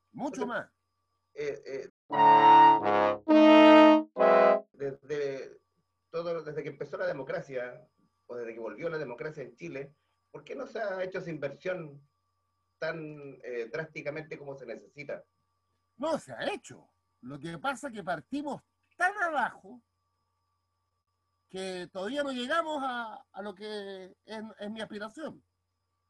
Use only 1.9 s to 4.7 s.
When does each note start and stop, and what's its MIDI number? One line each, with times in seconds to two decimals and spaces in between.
2.13 2.74 45
2.13 2.74 50
2.13 2.74 82
2.80 3.10 37
2.80 3.10 44
3.30 3.96 57
3.30 3.96 63
4.17 4.52 54
4.17 4.52 56
4.17 4.52 60
4.17 4.52 71
4.17 4.52 75
4.17 4.52 76